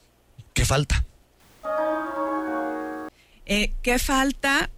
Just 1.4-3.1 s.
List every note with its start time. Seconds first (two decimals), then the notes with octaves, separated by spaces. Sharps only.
1.64 C#4 D#5
1.78 D#4
1.91 E4
2.06 E4 C#5
2.16 D#4
2.27 G#4
2.37 F#4
2.47 A#3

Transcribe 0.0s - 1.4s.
¿Qué falta?